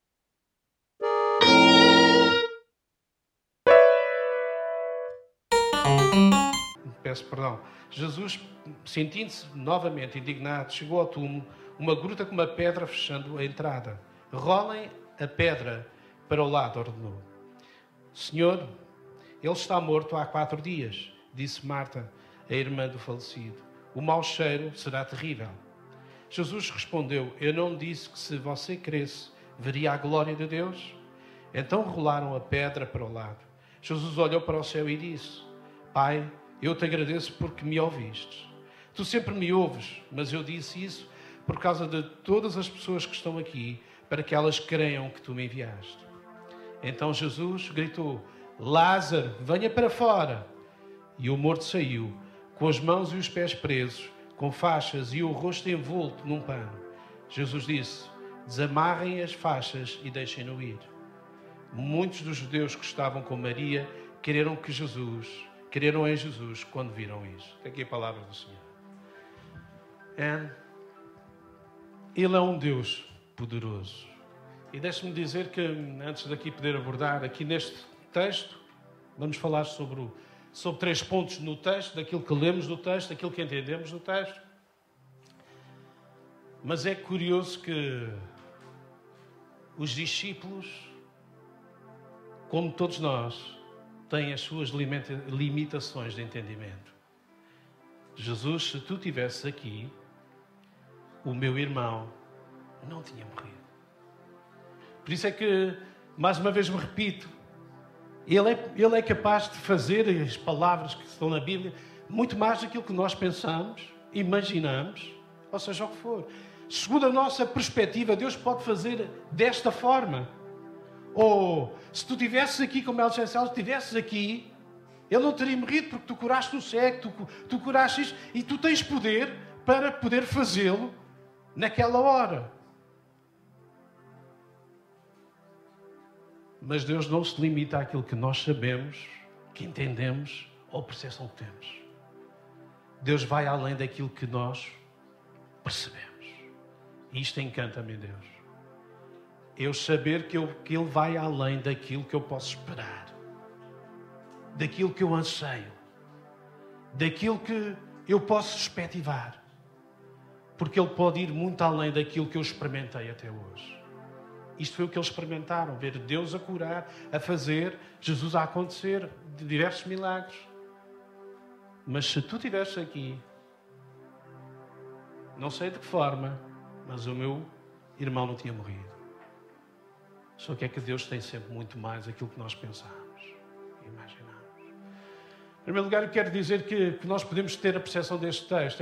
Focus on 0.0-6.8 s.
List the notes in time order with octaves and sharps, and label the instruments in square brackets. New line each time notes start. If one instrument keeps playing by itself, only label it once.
[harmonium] G#4 A#4 D5
[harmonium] F2 A2 [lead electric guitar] A#4
[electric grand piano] B4 C#5 D5 E5
[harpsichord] A#4
D4
C#3
G4
G3
C#4
C6